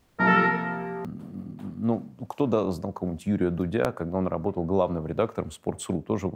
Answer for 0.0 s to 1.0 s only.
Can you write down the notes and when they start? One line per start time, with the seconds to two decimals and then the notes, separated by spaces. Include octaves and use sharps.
0.19 C3 F3 A#3 A#4
0.27 A4
0.36 A#4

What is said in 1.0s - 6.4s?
ну, кто да, знал кого-нибудь Юрия Дудя, когда он работал главным редактором Sports.ru, тоже, в